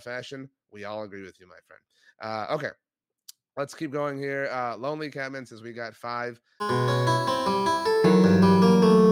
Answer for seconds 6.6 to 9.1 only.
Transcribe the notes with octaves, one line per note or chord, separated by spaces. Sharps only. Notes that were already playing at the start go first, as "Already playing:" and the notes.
Already playing: G#3
B2
C#4
E4
C4
G3
E4
A4
D#3 E3 F#3
G2
G3
A#3
A3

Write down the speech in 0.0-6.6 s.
fashion, we all agree with you, my friend. Uh, okay, let's keep going here. Uh, Lonely Catman says we got five